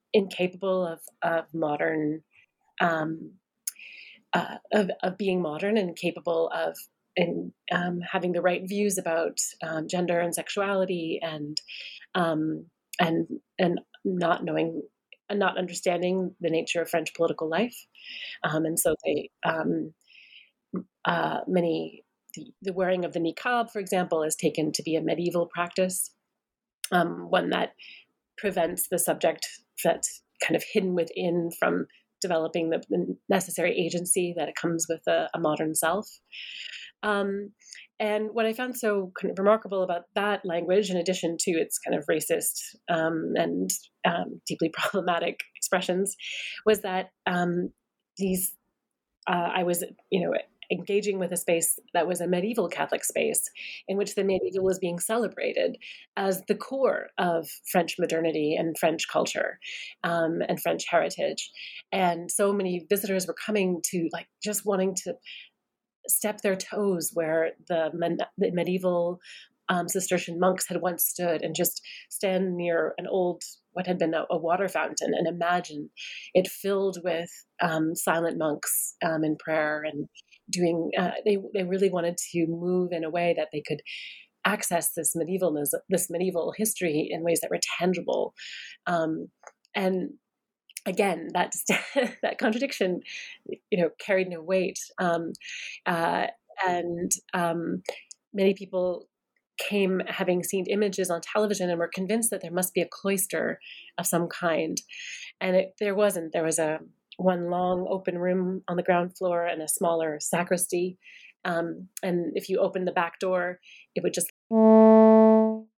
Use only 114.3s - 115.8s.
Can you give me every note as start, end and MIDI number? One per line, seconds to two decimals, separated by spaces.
114.53 115.59 57